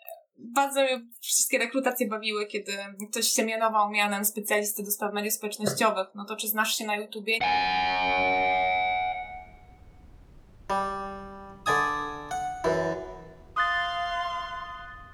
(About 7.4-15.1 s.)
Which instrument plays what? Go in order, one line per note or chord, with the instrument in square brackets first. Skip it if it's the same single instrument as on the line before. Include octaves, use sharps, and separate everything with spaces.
[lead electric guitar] F#5 G#5
[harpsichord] G3
D3 D5 G#5 D#6
F#5
F#2 E3
[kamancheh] F5 C6 [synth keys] D#6 F#6 A6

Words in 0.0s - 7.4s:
bardzo wszystkie rekrutacje bawiły, kiedy ktoś się mianował mianem specjalisty do spraw mediów społecznościowych. No to czy znasz się na YouTubie?